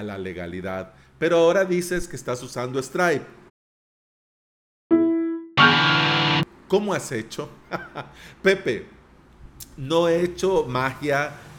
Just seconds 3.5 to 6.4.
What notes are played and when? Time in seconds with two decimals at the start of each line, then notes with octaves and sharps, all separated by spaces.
4.91 E4
5.58 D3 E3 C#6 F6 G6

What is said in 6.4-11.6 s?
¿Cómo has hecho? Pepe, no he hecho magia,